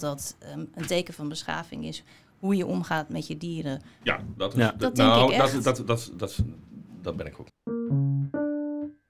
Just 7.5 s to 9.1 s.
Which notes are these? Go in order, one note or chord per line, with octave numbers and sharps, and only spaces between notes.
A#3
C#3
D4